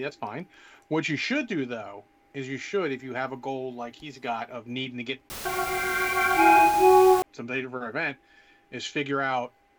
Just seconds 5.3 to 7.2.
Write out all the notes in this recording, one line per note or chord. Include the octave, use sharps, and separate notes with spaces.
F#4 F5 G5
E4 G#5
F#4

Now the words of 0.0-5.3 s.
That's fine. What you should do though is you should, if you have a goal like he's got of needing to get